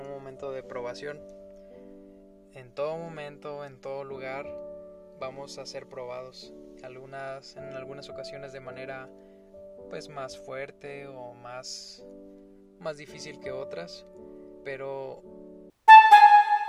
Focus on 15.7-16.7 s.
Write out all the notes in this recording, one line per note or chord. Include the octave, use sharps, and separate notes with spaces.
A5
G#5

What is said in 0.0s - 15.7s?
un momento de probación. En todo momento, en todo lugar, vamos a ser probados. Algunas, en algunas ocasiones de manera pues más fuerte o más, más difícil que otras. Pero